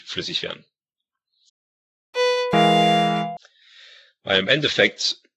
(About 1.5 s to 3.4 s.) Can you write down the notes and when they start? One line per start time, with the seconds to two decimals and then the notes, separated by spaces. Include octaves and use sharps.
2.15 B4
2.53 E3 G#3 A#4 F5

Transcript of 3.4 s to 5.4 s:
Weil im Endeffekt